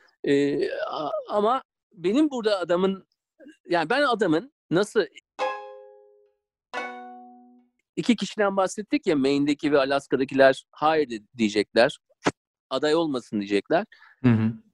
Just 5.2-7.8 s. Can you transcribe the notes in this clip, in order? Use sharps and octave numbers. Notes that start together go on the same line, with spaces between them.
G#4 C5 G#5
B3 F#4 F#5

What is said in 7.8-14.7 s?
iki kişiden bahsettik ya Maine'deki ve Alaska'dakiler hayır diyecekler. Aday olmasın diyecekler. Hı hı.